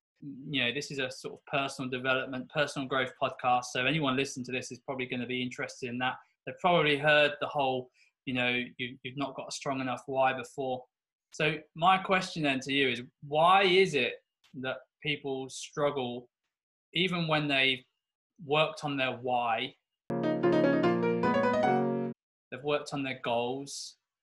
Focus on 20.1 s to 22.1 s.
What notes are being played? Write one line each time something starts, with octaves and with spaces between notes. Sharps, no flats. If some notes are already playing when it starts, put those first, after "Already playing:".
Already playing: C#3 F3 A#3
D#4
C#3 F3 A#3 F4
D#4
C#4
D#4
A#2 F3 A#3 F4
A#4
A#2 G#3 B3 B4
C#5
B4
D#5
C#3 F#3 A#3 F#5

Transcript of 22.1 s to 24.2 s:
they've worked on their goals